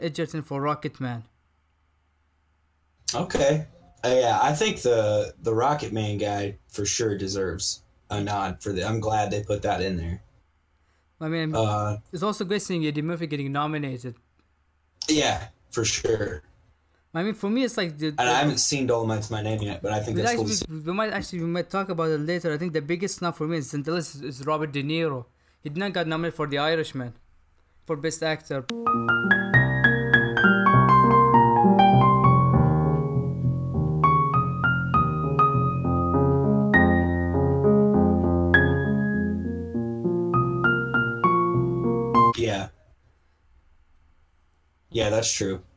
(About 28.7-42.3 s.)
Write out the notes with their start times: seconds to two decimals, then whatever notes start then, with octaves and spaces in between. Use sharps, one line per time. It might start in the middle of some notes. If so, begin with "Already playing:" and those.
Already playing: A#3
28.87 D#6
28.94 A#2
29.09 F6
29.24 G3
29.31 G#6
29.54 C2 A#6
29.84 A#3 G#6
30.14 A#2 G#6
30.37 G6
30.43 G3 F6
30.66 C#6
30.74 C2
30.89 C6
31.04 A#3
31.11 C6
31.34 A#2 A#5
31.56 G#5
31.64 G3
31.79 G5
31.93 C2
32.01 C6
32.23 F1 C#6
32.53 D#2
32.84 C#3
33.14 F1
33.44 F1
33.74 D#2
34.04 C#3 C#6
34.34 F1 D#6
34.64 F1 F6
34.94 D#2 D#6
35.24 C#3
35.39 D#6
35.54 F1
35.84 F2
36.14 C#3
36.44 G#3
36.74 F2 A#6
37.04 F2
37.34 C#3
37.64 G#3
37.94 F2
38.24 F2
38.54 C#3 G#6
38.84 G#3
39.13 F2
39.44 A#3
39.74 A#2
40.04 F3
40.34 C2 D#6
40.64 A#3 F6
40.94 A#2 F6
41.24 F3 C#6
41.54 C2
41.84 A#3
42.14 A#2 C6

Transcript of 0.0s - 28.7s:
Egerton for Rocket Man. Okay. Uh, yeah, I think the the Rocket Man guy for sure deserves a nod for the. I'm glad they put that in there. I mean, Uh, it's also great seeing Eddie Murphy getting nominated. yeah, for sure. I mean, for me, it's like the. And I haven't seen Dolomite's my name yet, but I think that's cool. actually, see. we, might actually we might talk about it later. I think the biggest snub for me is, is, is Robert De Niro. He did not get nominated for The Irishman, for Best Actor.